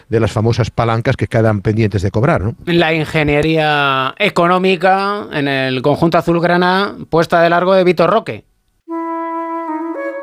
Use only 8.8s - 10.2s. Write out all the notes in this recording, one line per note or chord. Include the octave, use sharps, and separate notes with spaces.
E4
D#4
E4
C#5